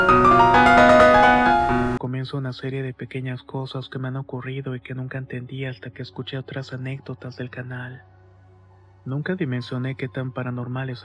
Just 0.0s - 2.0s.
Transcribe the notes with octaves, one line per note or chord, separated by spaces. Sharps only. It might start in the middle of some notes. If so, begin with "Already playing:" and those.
Already playing: F#3 F4 F6
B2 D#6
D6
F4
A#5
B3 G#5
F5
B3 D#5
D#5
B3 D#5
G#5
B3 F#5
F4 G#5
B2